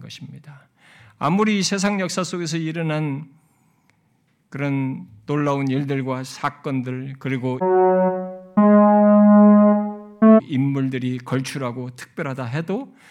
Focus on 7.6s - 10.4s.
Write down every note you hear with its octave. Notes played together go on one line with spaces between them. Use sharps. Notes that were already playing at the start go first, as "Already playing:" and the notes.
Already playing: F#3
G#3
A3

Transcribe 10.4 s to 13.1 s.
인물들이 걸출하고 특별하다 해도